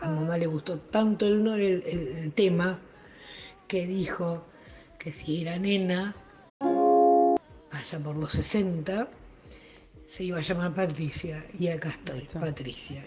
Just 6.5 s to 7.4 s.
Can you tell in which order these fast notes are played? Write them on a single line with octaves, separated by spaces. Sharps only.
C#4 F4 G#3 F3